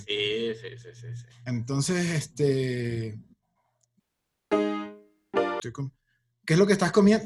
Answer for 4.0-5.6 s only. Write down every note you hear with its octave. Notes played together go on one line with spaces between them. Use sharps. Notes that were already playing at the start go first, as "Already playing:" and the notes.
G#3 D#4 G#4
G3 D4 F4 A#4 D5